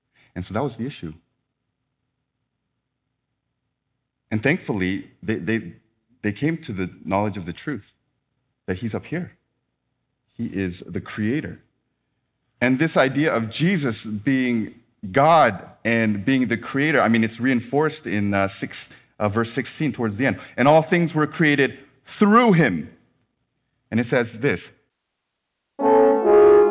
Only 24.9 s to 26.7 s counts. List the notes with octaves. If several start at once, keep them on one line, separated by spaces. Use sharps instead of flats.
A3 B3 C#4 A4
G#3 D#4 F4 F#4 G#4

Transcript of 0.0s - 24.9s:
And so that was the issue. And thankfully, they, they, they came to the knowledge of the truth that he's up here. He is the creator. And this idea of Jesus being God and being the creator, I mean, it's reinforced in uh, six, uh, verse 16 towards the end. And all things were created through him. And it says this,